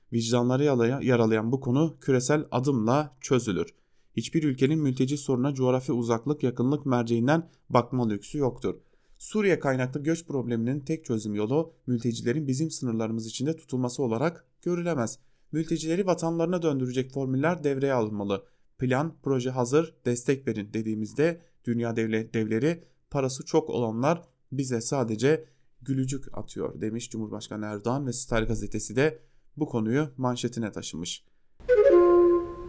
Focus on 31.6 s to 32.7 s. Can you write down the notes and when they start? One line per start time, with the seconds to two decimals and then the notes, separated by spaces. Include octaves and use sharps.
31.69 B4
31.76 G#4
31.84 C#5
31.91 F4